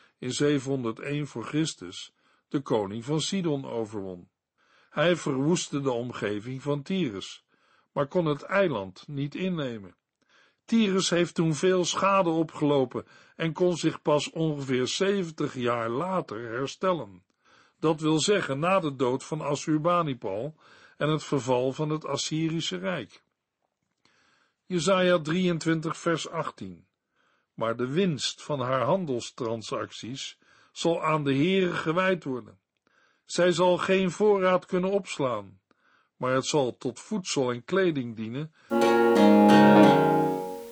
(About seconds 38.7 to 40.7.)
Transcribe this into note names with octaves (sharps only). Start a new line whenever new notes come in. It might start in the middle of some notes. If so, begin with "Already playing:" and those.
Already playing: A#2 C#4
A#3 F#4 A#4 C#5
G#2 C#4 G#4 D#5
C#3 A#3 D#4 F#4
G#2
F#2 D#3 G#3 C#4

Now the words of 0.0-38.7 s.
in 701 voor Christus, de koning van Sidon overwon. Hij verwoestte de omgeving van Tyrus, maar kon het eiland niet innemen. Tyrus heeft toen veel schade opgelopen en kon zich pas ongeveer 70 jaar later herstellen. Dat wil zeggen na de dood van Assurbanipal en het verval van het Assyrische Rijk. Jesaja 23 vers 18 maar de winst van haar handelstransacties zal aan de Heere gewijd worden. Zij zal geen voorraad kunnen opslaan, maar het zal tot voedsel en kleding dienen